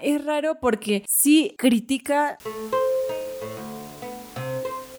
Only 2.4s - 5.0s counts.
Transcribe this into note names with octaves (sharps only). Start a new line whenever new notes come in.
A3
C5
D#4
A2
D2
B3
C3
C5